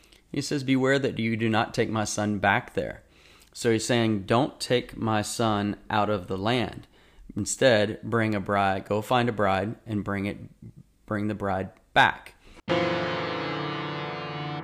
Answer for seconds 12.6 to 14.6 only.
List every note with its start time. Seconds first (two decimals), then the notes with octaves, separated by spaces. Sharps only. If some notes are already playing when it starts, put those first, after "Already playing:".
12.69 F#2 A#2 D3 E3 F3 E4